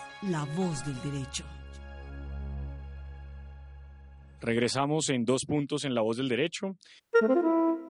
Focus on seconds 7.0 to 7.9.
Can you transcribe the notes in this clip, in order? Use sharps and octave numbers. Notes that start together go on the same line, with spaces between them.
A#4
A3
C4
F4
E4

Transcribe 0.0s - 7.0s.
La Voz del Derecho. Regresamos en dos puntos en La Voz del Derecho.